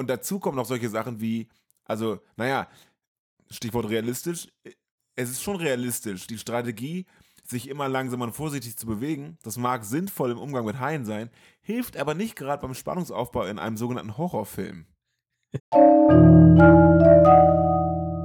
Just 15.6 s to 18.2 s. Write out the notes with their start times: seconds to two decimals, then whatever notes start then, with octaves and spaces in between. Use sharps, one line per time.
15.72 C#4 D#4 C#5 D5 F5 A5
16.08 F2 B2 E3 D#4 F4
16.56 E4 D5 G#5 F6
17.00 D5 E5
17.25 D#5 F#5 D#6